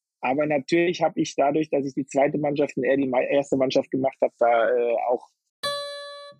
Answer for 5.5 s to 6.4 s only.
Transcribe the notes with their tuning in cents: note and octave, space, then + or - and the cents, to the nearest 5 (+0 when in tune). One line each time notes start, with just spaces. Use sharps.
D5 -45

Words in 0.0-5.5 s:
aber natürlich habe ich dadurch, dass ich die zweite Mannschaft und er die erste Mannschaft gemacht habe, da äh, auch